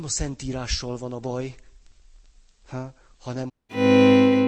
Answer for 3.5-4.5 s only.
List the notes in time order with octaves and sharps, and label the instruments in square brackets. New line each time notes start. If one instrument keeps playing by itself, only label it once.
[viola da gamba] G#2 C4 B4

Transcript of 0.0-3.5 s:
a szentírással van a baj, ha, hanem